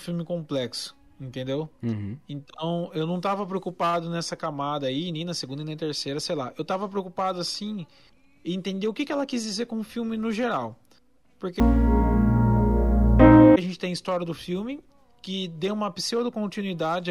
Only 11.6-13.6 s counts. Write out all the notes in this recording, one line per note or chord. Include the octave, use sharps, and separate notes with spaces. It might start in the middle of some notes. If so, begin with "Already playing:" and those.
Already playing: A#1 A#3 C#4
G#3
A#2
A#2
A#2 C4 D#4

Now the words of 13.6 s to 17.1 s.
a gente tem a história do filme que deu uma pseudo continuidade